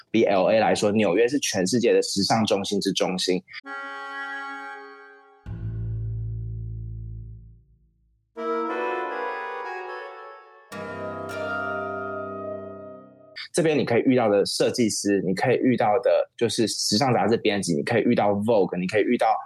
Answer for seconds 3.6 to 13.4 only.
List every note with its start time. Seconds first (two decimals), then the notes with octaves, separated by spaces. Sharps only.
3.66 C#4 G#4 G5 C#6
5.46 A1 C#3
8.37 A#3 E4 A#4
8.69 D4 F4 F#4 A4 B4 C5
9.10 G4 G#4 A#4 B4 C#5
9.64 F#4 G#5 A#5
9.87 A4 C#5
10.72 G2 C3 E3 A#3 D#5
11.29 A#4 D5 F5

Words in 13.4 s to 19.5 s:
这边你可以遇到的设计师，你可以遇到的就是时尚杂志编辑，你可以遇到 Vogue，你可以遇到